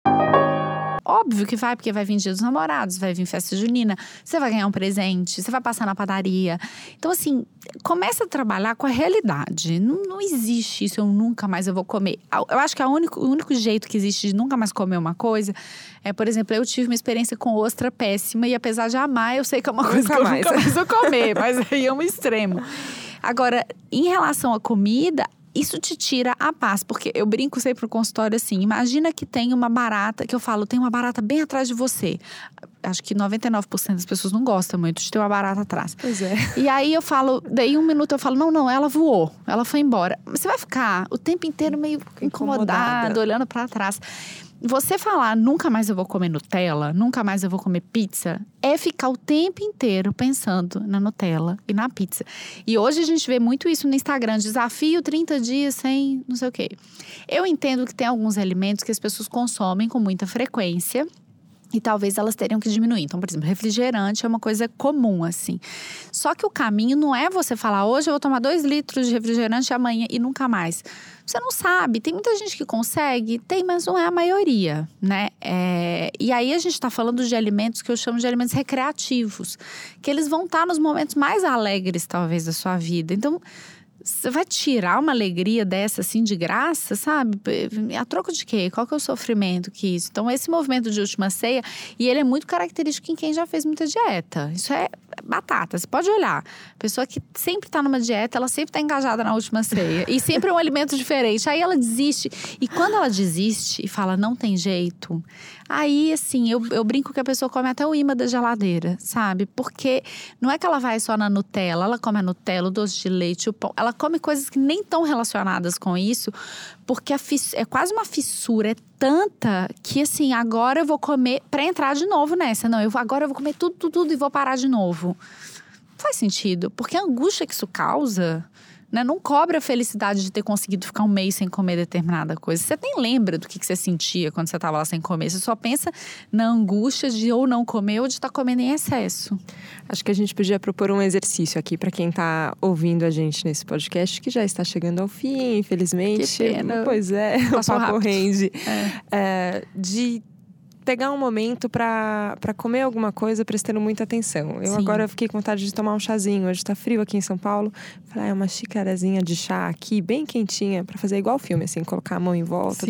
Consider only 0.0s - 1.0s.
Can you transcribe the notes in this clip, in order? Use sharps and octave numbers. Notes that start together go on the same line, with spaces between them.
G#1 G5
D#5
G#1
C#5